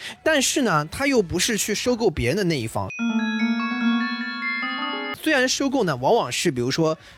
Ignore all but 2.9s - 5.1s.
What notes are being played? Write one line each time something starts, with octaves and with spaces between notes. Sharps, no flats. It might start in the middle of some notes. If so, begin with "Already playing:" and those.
Already playing: D#7
A#3 F6
A3
G#6
A#3 C#7
C#6
B3
A#3 F6
B3
A6
A6
C7
C4 D#6
D4 D#6
G#4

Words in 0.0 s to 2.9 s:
但是呢，它又不是去收购别人的那一方。